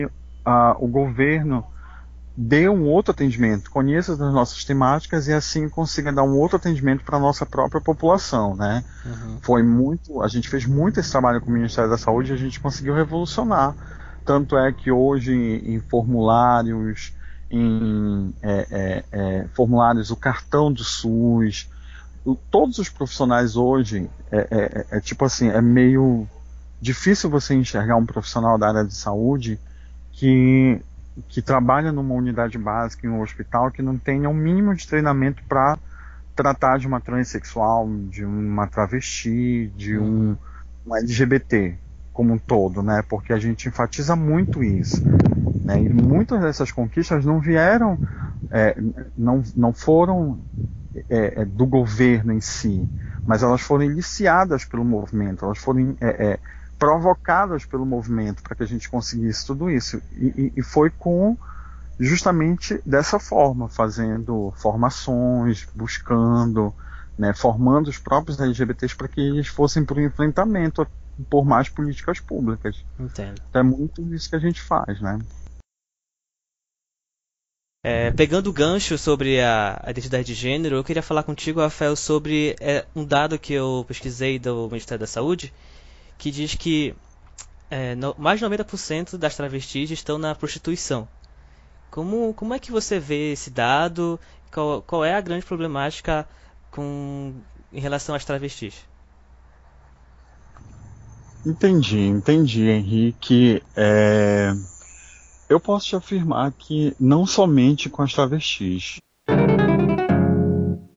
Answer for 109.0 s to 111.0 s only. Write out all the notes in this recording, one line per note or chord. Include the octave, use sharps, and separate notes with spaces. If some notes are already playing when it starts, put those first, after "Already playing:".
D2 C#3 E3 G3 A4
A#4
A4
G#4
E4
F4
E4
F#4
F#2 C#3 F3 G#3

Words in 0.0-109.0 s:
uh, o governo dê um outro atendimento, conheça as nossas temáticas e assim consiga dar um outro atendimento para a nossa própria população, né? Uhum. Foi muito, a gente fez muito esse trabalho com o Ministério da Saúde e a gente conseguiu revolucionar. Tanto é que hoje em formulários, em é, é, é, formulários, o cartão do SUS, o, todos os profissionais hoje é, é, é tipo assim, é meio difícil você enxergar um profissional da área de saúde que que trabalha numa unidade básica em um hospital que não tenha um mínimo de treinamento para tratar de uma transexual, de uma travesti, de um, um, LGBT como um todo, né? Porque a gente enfatiza muito isso. Né? E muitas dessas conquistas não vieram, é, não, não foram é, é, do governo em si, mas elas foram iniciadas pelo movimento, elas foram é, é, provocadas pelo movimento para que a gente conseguisse tudo isso. E, e, foi com justamente dessa forma, fazendo formações, buscando, né, formando os próprios LGBTs para que eles fossem para o enfrentamento por mais políticas públicas. Entendo. Então é muito isso que a gente faz, né? É, pegando o gancho sobre a, a, identidade de gênero, eu queria falar contigo, Rafael, sobre é, um dado que eu pesquisei do Ministério da Saúde, que diz que é, no, mais de 90% das travestis estão na prostituição. Como, como é que você vê esse dado? Qual, qual é a grande problemática com, em relação às travestis? Entendi, entendi, Henrique. É... Eu posso te afirmar que não somente com as travestis,